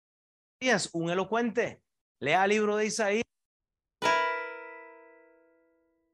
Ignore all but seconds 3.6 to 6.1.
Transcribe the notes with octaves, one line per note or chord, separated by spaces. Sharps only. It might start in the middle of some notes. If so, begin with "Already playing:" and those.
E4 A#4 B4